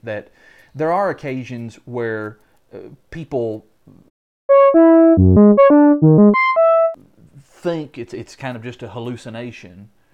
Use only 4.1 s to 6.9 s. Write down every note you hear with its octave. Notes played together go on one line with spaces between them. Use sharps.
C#5
E4
F#2
G#3
C#5
D4
D#3
G#3
C6
E5